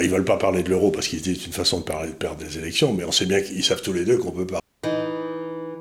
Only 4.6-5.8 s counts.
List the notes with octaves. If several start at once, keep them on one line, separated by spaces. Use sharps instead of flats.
E3 D#4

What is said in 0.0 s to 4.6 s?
Ils veulent pas parler de l'euro parce qu'ils disent c'est une façon de, parler, de perdre des élections, mais on sait bien qu'ils savent tous les deux qu'on peut pas